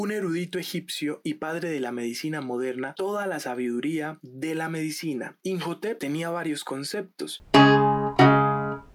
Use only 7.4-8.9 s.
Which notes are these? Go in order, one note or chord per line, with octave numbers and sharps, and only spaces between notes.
C#3 G#3 G#4
C#3 G#3 F#4